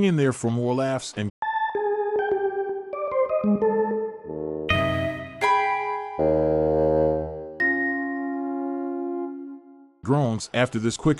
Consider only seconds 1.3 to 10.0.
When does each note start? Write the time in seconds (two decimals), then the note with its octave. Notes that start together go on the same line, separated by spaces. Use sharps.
1.42 A5
1.75 G#4
2.19 G5
2.32 G4
2.93 D5
3.12 C5
3.29 D#5
3.44 G#3
3.62 A4
4.26 D#2
4.70 F#2 C3 D#4 D#5 E5
5.41 G#4 G5 B5
6.19 D#2
7.60 C#4 F4 A#6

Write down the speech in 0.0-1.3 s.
in there for more laughs and